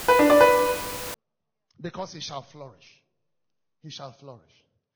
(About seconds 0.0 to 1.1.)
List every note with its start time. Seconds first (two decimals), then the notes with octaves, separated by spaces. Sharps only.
0.08 B4
0.19 D4
0.30 D5
0.41 B4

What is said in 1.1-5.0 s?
Because he shall flourish. He shall flourish.